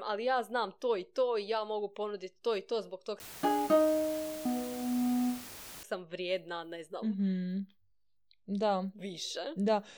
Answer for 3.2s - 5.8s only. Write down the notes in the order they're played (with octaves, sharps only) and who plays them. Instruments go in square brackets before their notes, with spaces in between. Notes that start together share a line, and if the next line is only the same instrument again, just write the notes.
[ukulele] D4 G#4
D#4
[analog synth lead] B3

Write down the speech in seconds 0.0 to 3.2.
ali ja znam to i to i ja mogu ponuditi to i to, zbog tog